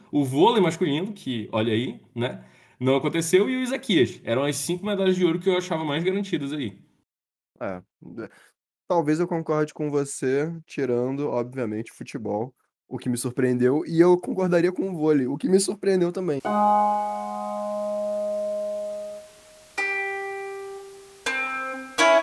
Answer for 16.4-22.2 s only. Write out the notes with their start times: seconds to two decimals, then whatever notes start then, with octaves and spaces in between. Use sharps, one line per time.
16.45 G#3 F#5
19.78 G4
21.26 C4
21.98 C#4 E4 C#5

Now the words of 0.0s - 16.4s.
o vôlei masculino, que, olha aí, né? Não aconteceu, e o Isaquias. Eram as cinco medalhas de ouro que eu achava mais garantidas aí. É. Talvez eu concorde com você, tirando, obviamente, futebol o que me surpreendeu, e eu concordaria com o vôlei, o que me surpreendeu também.